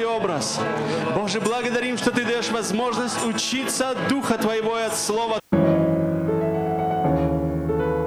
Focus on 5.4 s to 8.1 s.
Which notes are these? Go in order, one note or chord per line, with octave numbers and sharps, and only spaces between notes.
G#1 F#2 E3 C#5
D#5
C#5
A4
E5
F#5
F#5
F#5
F#5
D#2 C#3 E3 C#5
A4
B4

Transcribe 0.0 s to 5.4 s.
образ. Боже, благодарим, что Ты даешь возможность учиться от Духа Твоего и от Слова